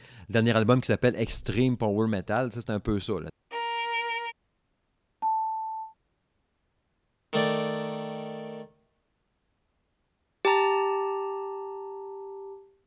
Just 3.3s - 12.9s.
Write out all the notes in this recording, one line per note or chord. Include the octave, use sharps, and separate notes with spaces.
A#4
A5
D#3 A3 D5
G4 A5 A#5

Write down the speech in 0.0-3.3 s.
le dernier album qui s'appelle Extreme Power Metal, ça, c'est un peu ça, là.